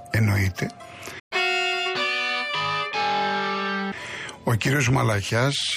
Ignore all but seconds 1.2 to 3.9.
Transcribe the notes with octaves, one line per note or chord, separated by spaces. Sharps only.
F#4 F5
B3 D5
G#4 B5
G3 A4 G#5